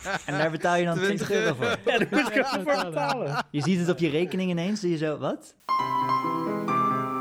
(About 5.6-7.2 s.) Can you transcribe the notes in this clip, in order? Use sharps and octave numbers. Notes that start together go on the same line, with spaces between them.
C6
C3 B5
C3
C6
E3
G#3
C3 D6
C3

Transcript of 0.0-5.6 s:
En daar betaal je dan 20 euro voor. Ja, daar moet ik ook voor betalen. Je ziet het op je rekening ineens, zie je zo, wat?